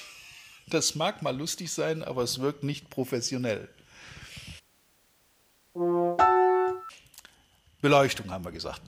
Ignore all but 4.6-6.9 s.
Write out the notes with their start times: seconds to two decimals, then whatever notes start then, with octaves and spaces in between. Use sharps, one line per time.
5.76 F3 F4
6.19 F#4 F#5 A5 E6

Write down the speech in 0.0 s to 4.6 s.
Das mag mal lustig sein, aber es wirkt nicht professionell.